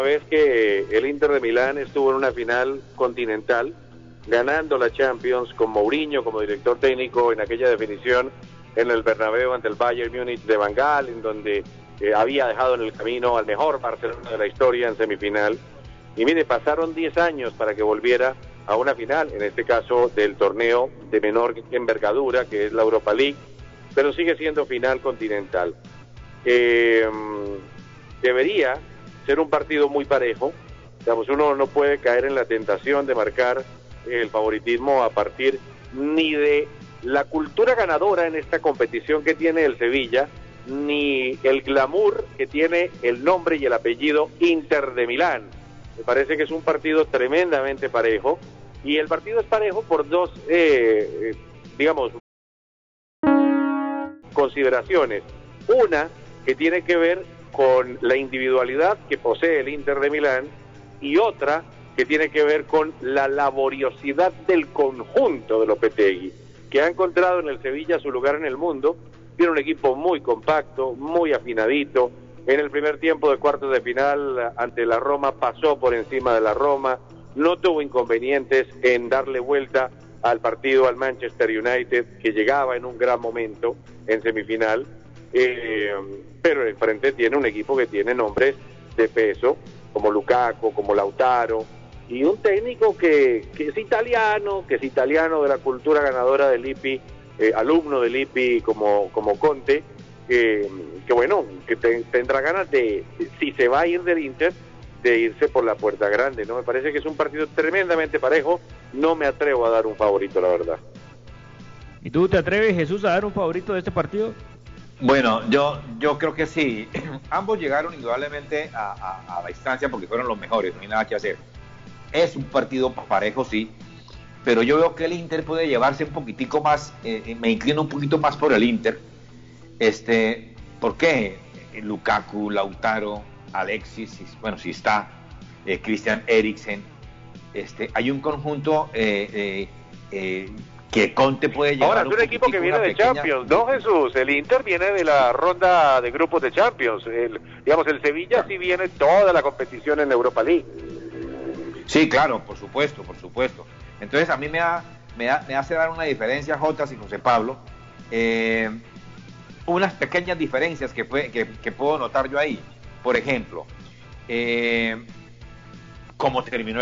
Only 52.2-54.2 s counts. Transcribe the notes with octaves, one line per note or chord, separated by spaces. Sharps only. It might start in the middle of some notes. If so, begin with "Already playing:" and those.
C#4 D#4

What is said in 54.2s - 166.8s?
consideraciones. Una que tiene que ver con la individualidad que posee el Inter de Milán y otra que tiene que ver con la laboriosidad del conjunto de Lopetegui, que ha encontrado en el Sevilla su lugar en el mundo. Tiene un equipo muy compacto, muy afinadito. En el primer tiempo de cuartos de final ante la Roma pasó por encima de la Roma, no tuvo inconvenientes en darle vuelta al partido al Manchester United, que llegaba en un gran momento en semifinal eh, pero el frente tiene un equipo que tiene nombres de peso, como Lukaku, como Lautaro, y un técnico que, es italiano, que es italiano de la cultura ganadora del IPI, eh, alumno del IPI como, como Conte, que bueno, que tendrá ganas de, si se va a ir del Inter, de irse por la puerta grande, ¿no? Me parece que es un partido tremendamente parejo, no me atrevo a dar un favorito, la verdad. ¿Y tú te atreves, Jesús, a dar un favorito de este partido? Bueno, yo, yo creo que sí. Ambos llegaron indudablemente a, la instancia porque fueron los mejores, no hay nada que hacer. Es un partido parejo, sí, pero yo veo que el Inter puede llevarse un poquitico más, eh, me inclino un poquito más por el Inter. Este, ¿Por qué? Lukaku, Lautaro, Alexis, bueno, si está, eh, Christian Eriksen. Este, hay un conjunto eh, eh, que Conte puede llevar. Ahora, es un, equipo que viene de Champions, ¿no, Jesús? El Inter viene de la ronda de grupos de Champions. El, digamos, el Sevilla sí viene toda la competición en la Europa League. Sí, claro, por supuesto, por supuesto. Entonces, a mí me, me, me hace dar una diferencia, Jotas y José Pablo. unas pequeñas diferencias que, que puedo notar yo ahí. Por ejemplo, eh, cómo terminó